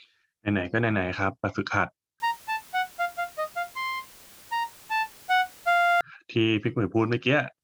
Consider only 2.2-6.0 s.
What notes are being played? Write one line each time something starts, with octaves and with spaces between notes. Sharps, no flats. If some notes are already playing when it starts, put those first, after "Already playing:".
A#5
A5
F#5
F5
F5
D#5
F5
C6
A#5
A5
F#5
F5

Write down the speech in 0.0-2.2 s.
ไหนๆก็ไหนๆครับแบบฝึกหัด